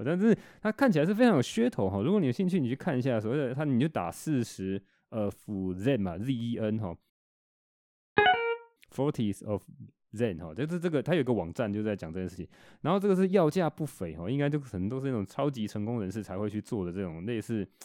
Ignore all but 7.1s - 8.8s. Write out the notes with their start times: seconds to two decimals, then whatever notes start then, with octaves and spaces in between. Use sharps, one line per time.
8.18 G#4
8.26 F#5
8.34 A#4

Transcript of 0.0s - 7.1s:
但是它看起来是非常有噱头哈。如果你有兴趣，你去看一下所谓的它，你就打四十呃 Zen 嘛，Z E N 哈